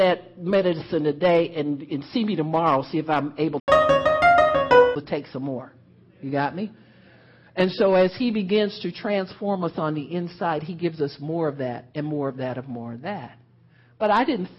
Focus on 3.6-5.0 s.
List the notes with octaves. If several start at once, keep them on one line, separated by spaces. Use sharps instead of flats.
C#5
D#5
C#5
D#5
F5
D#5
C#5
B4